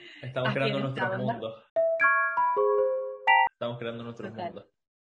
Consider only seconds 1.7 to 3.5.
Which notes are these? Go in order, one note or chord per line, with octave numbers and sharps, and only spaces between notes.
E5
C#6 F6 G#6 D7
B5
G#4 C5 C#6
C5
G5 A5 A#5 B6 D7 F7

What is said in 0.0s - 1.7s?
Estamos creando nuestro mundo.